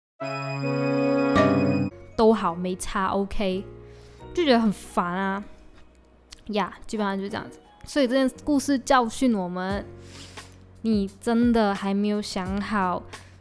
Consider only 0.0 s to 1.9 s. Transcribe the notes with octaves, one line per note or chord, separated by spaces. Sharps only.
C#3 E5 D#7
B3 C#4
G2 C3 D#5 E5 D6